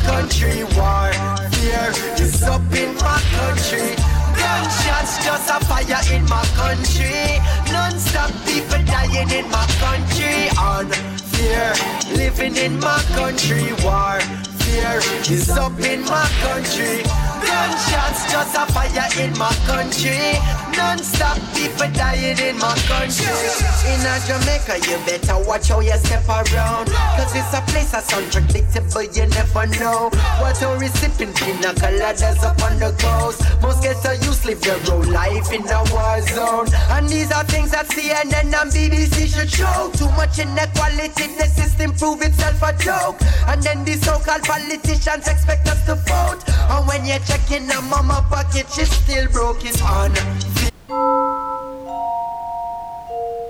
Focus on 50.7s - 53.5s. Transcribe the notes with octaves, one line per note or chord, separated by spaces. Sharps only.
C#4 C5 A5 B5 E6
F5 F#5 A#5
A#4 F5